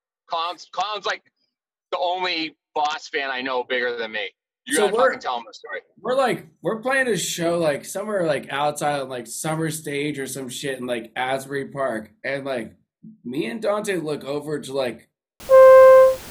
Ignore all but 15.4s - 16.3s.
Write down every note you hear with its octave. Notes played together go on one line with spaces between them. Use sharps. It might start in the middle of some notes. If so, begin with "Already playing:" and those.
C5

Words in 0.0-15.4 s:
Colin's, Colin's like the only boss fan I know bigger than me. You So gotta we're- fucking tell him the story. we're like we're playing a show like somewhere like outside of like summer stage or some shit in like Asbury Park, and like me and Dante look over to like